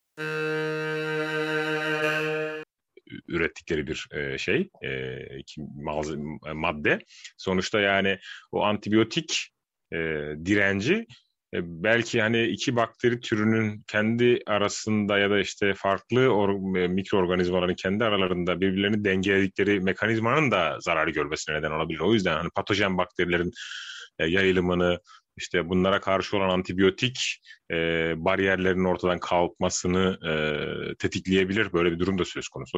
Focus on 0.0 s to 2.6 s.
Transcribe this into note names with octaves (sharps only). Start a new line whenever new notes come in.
D#3
D#3